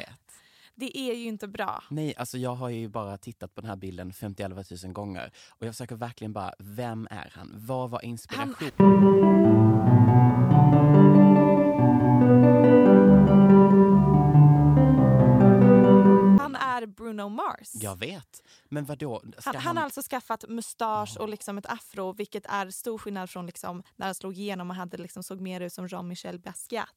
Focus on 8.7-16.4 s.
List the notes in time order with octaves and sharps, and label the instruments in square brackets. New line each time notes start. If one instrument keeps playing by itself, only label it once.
[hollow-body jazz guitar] G3
G3
E4
A2
B1
B2
B2
B1
D3
D3
G3
D4
D4
D4
B2
B2
B3
D4
B3
G3
D2
G3
G3
G3
D2
D3
D3
D2
C4
C2
B2
G3
B3
G3
G3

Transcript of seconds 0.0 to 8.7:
vet. Det är ju inte bra. Nej, alltså jag har ju bara tittat på den här bilden 51 000 gånger och jag försöker verkligen bara, vem är han? Vad var Han, inspirationen?